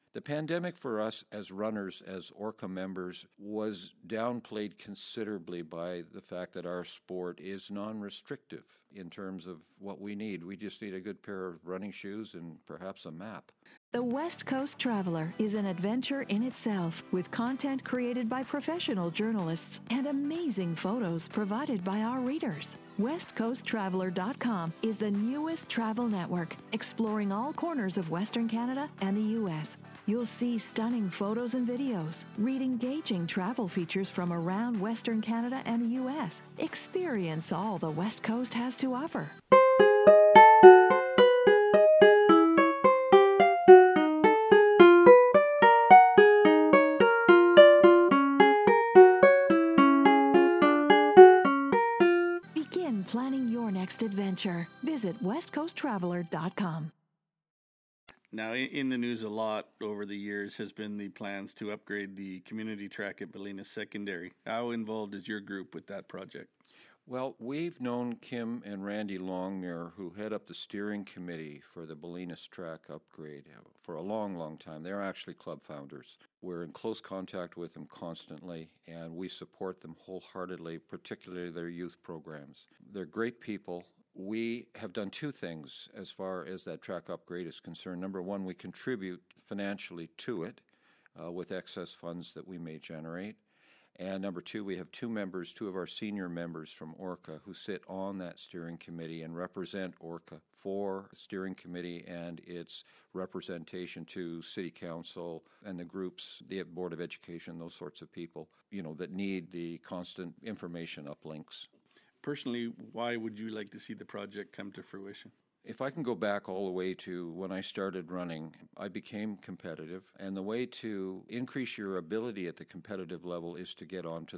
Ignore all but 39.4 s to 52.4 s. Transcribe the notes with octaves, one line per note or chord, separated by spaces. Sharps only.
C5
G#4
D#5
A4
F#4
C5
B4
G#4
D#5
G#4
E4
C#5
C5
G4
F5
F#4
D#4
A4
G#4
F4
B4
D5
A#4
F#5
G#4
D#4
C#5
A#4
F4
D5
F4
C#4
G#4
A#4
F#4
C#5
E4
C#4
G#4
F4
D4
G#4
F#4
C#4
A#4
F4